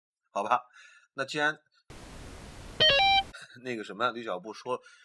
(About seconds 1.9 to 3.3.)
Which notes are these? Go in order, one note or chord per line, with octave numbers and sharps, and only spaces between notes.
D#5
C#5
G5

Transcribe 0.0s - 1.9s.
好吧，那既然